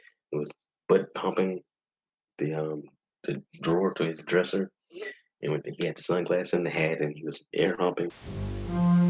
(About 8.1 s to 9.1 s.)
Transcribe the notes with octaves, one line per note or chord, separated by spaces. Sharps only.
G1
F3